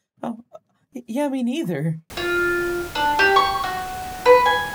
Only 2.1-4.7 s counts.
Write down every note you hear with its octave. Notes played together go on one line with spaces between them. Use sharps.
F4
D4
G4
C#6
F#4
B4
G#5